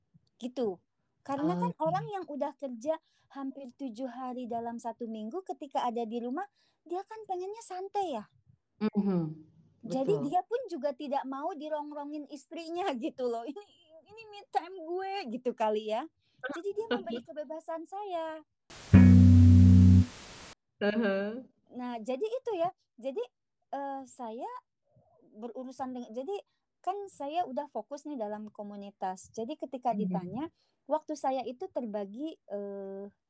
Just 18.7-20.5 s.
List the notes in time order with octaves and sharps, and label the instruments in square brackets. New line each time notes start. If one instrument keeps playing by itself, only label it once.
[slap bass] F#2 F#3 B3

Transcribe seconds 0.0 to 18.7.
Gitu. Karena kan orang yang udah kerja hampir tujuh hari dalam satu minggu ketika ada di rumah, dia kan pengennya santai ya. Mm-hmm. Jadi dia pun juga tidak mau dirongrongin istrinya gitu loh. Ini ini me time gue gitu kali ya. Jadi dia memberi kebebasan saya.